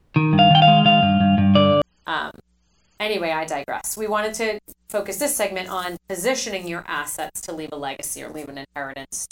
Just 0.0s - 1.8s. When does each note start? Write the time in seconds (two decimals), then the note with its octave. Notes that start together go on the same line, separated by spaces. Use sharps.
0.16 D#3
0.33 G2
0.39 F5
0.51 D#3 G5
0.62 F5
0.67 G#3
0.85 D#3 F5
1.03 G2
1.20 G2
1.38 G2
1.55 D3 D5